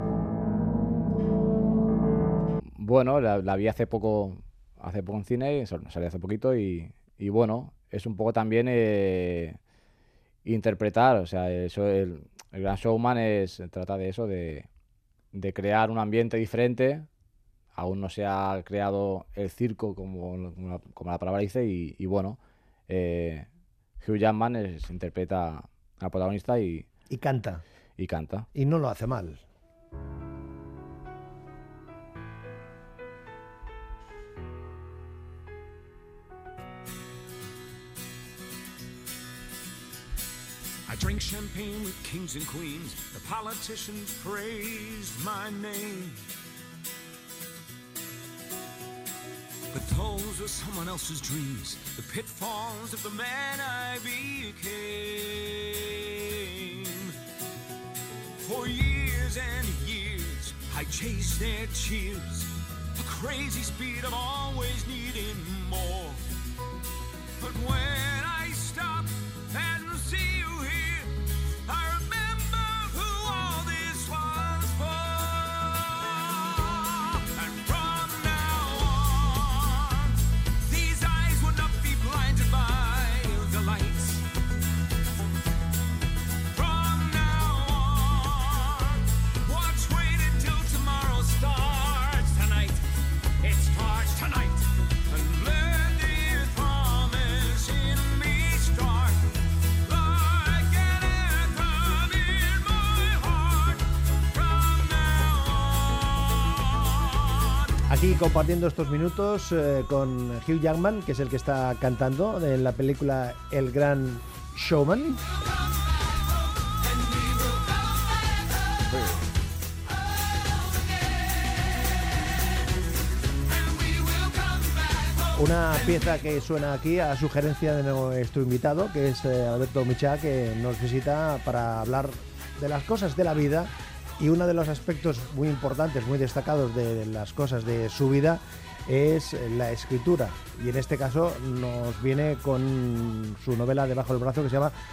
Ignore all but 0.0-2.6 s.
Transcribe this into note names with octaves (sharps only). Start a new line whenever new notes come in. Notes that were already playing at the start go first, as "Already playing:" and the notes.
Already playing: A1 G#2 A3
E3
A1
G#2 A#3
A1
E3
A1
G2 A3
A1
D3
A1
G2
A1
D3
A1
D3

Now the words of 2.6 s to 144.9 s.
Bueno, la, la vi hace poco, hace poco en cine, salió hace poquito y, y bueno, es un poco también eh, interpretar, o sea, eso el, el Gran Showman es trata de eso, de, de crear un ambiente diferente. Aún no se ha creado el circo como, como la, como la palabra dice y, y bueno, eh, Hugh Jackman es- interpreta al protagonista y, Y canta. y canta. Y no lo hace mal. Drink champagne with kings and queens. The politicians praise my name. But those were someone else's dreams, the pitfalls of the man I became. For years and years, I chased their cheers, a crazy speed of always needing more. But when I compartiendo estos minutos eh, con Hugh Jackman, que es el que está cantando en la película El Gran Showman. Una pieza que suena aquí a sugerencia de nuestro invitado, que es eh, Alberto Michá, que nos visita para hablar de las cosas de la vida y uno de los aspectos muy importantes, muy destacados de las cosas de su vida es la escritura. Y en este caso nos viene con su novela debajo del brazo que se llama